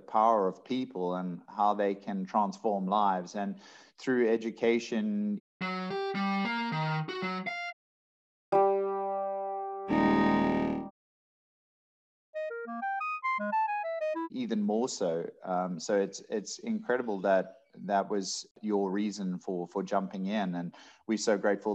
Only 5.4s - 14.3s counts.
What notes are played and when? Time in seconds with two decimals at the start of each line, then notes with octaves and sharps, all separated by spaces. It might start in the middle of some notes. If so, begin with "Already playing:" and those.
5.62 F#3
5.90 G4
6.15 G3
6.45 A#3
6.72 D#3
7.09 F#4
7.22 F#3
7.47 F5
8.52 G3 G4
9.90 D#1 G#3 D#4
12.35 D#5
12.50 A#4
12.67 A#3
12.82 G5
13.01 D#6
13.24 C6
13.39 G#3
13.52 A5
13.68 G#5
13.84 E5
14.01 D#5
14.15 E4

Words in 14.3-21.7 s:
even more so. Um, so it's it's incredible that that was your reason for for jumping in and we're so grateful